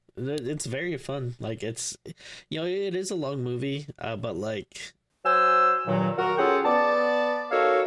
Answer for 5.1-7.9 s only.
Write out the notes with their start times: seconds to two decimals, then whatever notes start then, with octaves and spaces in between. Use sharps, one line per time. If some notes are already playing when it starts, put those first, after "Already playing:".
5.24 F#3 C5 G#5 E6
5.88 G2 A#2 D#3 F#3
6.18 F#4 A#4
6.38 C#4 F4 G#4 A4 F#5 G5
6.66 B3 D5 A5
7.50 D#4 F#4 A4 A#4 C#5 F5